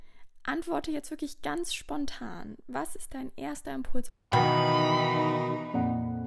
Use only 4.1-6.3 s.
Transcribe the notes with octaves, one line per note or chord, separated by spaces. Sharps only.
B2 D#3 E3 D#4 F#5 G5 B5
F2 A#2 F#5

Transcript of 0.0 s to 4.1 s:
Antworte jetzt wirklich ganz spontan. Was ist dein erster Impuls?